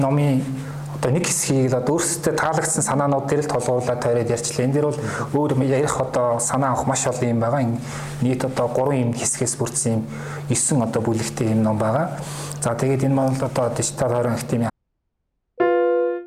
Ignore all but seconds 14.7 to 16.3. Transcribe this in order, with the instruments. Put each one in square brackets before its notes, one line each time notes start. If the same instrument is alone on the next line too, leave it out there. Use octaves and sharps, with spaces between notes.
[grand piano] F4 [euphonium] B4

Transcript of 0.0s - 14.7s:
номын одоо нэг хэсгийг л одоо өөрсдөө таалагдсан санаанууд дээр л толгуурлаад тойроод ярьчлаа. Энэ дэр бол өөр ярих одоо санаа авах маш олон юм байгаа. Нийт одоо 3 юм хэсгээс бүрдсэн юм 9 одоо бүлэгтэй юм ном байгаа. За тэгээд энэ маань одоо дижитал хорон академийн